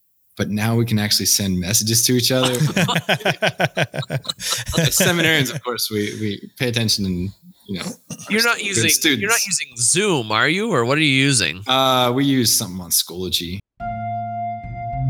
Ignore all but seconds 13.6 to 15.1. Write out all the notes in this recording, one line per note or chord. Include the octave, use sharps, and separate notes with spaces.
A2 F5
A#2
C3